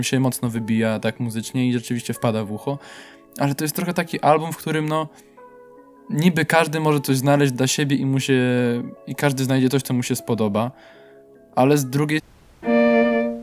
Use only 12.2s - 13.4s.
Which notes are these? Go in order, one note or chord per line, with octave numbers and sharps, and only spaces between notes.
A#3 D5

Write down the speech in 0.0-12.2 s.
się mocno wybija tak muzycznie i rzeczywiście wpada w ucho. Ale to jest trochę taki album, w którym no niby każdy może coś znaleźć dla siebie i mu się i każdy znajdzie coś, co mu się spodoba ale z drugiej